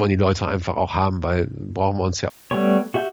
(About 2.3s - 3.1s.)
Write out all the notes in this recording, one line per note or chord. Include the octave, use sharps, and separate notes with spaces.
G3 A3 B3 G4 C#5
F#4 G4 E5 G6